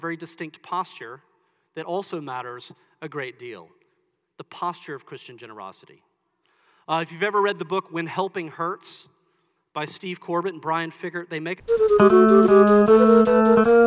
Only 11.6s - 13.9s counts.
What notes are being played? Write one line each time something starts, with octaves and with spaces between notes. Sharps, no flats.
A#4
A4
G#4
G#3 G4
A3 F#4
G4
F#4
G#3 G4
G#4
A3 A4
B4
A#4
A3 B4
A#4
A3
A#3 A#4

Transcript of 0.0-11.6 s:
very distinct posture that also matters a great deal the posture of Christian generosity. Uh, if you've ever read the book When Helping Hurts by Steve Corbett and Brian Fikkert, they make